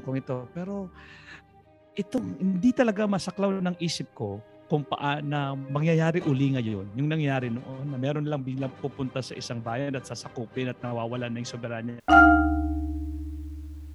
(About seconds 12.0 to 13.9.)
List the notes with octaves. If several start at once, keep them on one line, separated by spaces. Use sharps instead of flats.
D2 D#4 F5 G5 F6